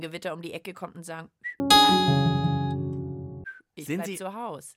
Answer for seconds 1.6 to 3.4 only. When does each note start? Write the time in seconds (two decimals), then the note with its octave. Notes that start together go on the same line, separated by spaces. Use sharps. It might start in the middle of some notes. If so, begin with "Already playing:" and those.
Already playing: C#4
1.70 D4 G#4
1.89 F#3
2.08 C#3
2.26 C#3
2.43 C#3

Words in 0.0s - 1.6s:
ein Gewitter um die Ecke kommt und sagen,